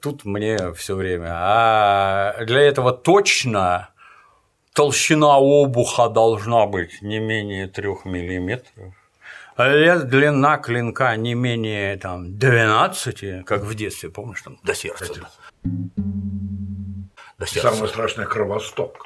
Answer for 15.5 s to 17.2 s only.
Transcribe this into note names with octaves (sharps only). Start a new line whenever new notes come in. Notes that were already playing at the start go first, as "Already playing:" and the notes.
G#2 F3 C4 C#4
F#2 G3 G#3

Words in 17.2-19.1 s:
До сердца. Самое страшное– кровосток.